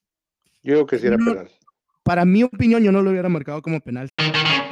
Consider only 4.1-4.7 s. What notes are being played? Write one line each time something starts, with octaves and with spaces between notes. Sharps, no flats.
D#3
D#3
D#3
C#3